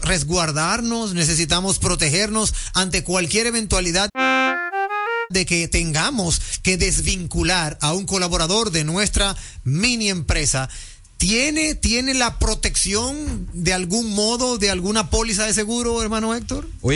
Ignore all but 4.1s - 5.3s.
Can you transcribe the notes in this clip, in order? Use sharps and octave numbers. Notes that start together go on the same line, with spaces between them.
C4 F4
F4
G4
G#4
A#4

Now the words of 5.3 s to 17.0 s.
de que tengamos que desvincular a un colaborador de nuestra mini empresa. ¿Tiene, ¿Tiene la protección de algún modo, de alguna póliza de seguro, hermano Héctor? Hoy